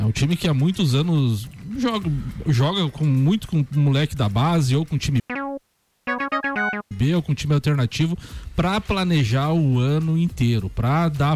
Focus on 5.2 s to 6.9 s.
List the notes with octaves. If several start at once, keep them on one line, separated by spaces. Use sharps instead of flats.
B3
C#4
B3 C#5
C#4 C#5
C#4 D#5
C#4 G#5
G#3 F#5
G#3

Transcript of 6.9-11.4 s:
B, ou com time alternativo, pra planejar o ano inteiro, pra dar